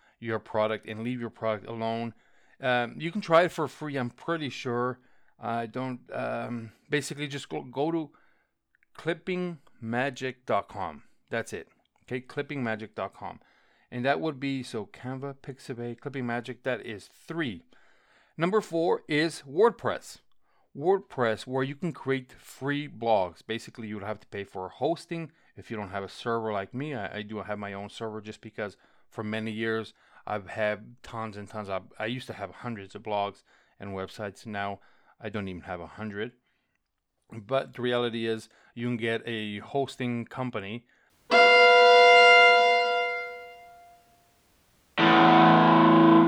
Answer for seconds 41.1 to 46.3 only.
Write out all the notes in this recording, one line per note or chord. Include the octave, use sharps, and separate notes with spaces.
B4 F5
E2 A2